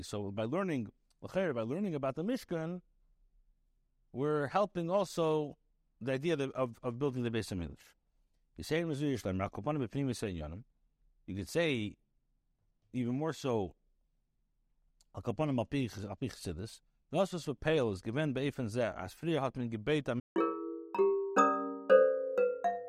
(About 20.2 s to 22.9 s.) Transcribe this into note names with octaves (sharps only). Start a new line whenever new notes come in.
E4 G#4 A#4
G4 A#5
C#4 A#4 D5 A#5 D#6
A4 B4 C5 D5
B4
F5